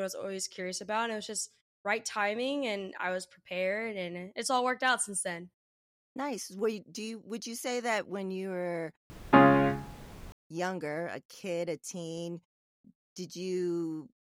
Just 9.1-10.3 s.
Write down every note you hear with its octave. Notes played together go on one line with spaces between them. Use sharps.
C#3 G#3 C#4 F4 G#4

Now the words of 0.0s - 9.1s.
I was always curious about. And it was just right timing and I was prepared and it's all worked out since then. Nice. You, do you would you say that when you were